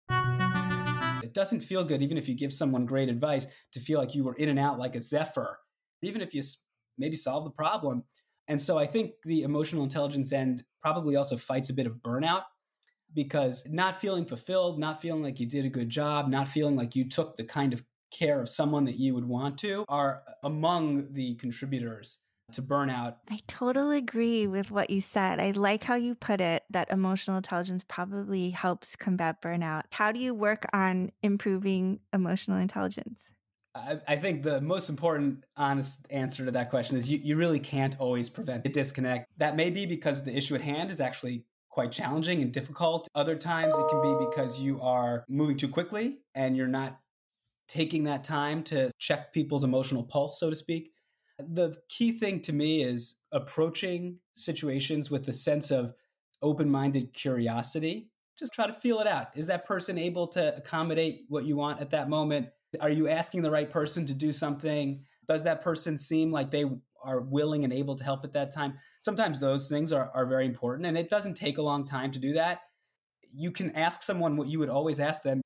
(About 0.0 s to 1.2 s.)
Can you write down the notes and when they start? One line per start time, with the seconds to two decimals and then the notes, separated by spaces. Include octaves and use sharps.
0.10 B2 F#4
0.24 B2
0.39 F#3 F#4
0.54 F#3 D4
0.70 B2 D4
0.85 B2 D4
1.00 C4 E4